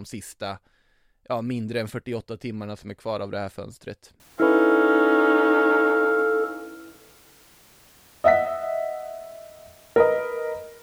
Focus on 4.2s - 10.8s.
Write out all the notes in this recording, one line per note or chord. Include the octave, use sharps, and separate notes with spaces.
C#4 D#4 E4 A4 B4 F5
D#5 E5 F#5 B6
A#4 B4 D#5